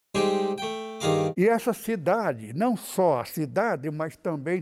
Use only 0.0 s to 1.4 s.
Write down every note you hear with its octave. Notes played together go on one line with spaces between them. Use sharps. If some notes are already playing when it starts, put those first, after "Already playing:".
G3 G#3 C4 D#4 G4 G#4
A3 G5
G2 D#3 G#4 F5 A#5 D6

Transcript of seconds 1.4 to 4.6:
E essa cidade, não só a cidade, mas também